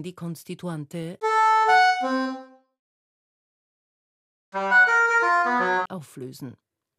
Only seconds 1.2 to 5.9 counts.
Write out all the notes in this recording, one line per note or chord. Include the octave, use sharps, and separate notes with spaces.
A4
F#5
C4
G3
F#5
A#4
A#4
F4
B3
F#3